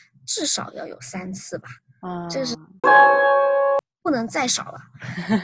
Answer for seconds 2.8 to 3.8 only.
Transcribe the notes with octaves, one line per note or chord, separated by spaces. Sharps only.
C5 C#5 G#5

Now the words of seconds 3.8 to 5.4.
不能再少了。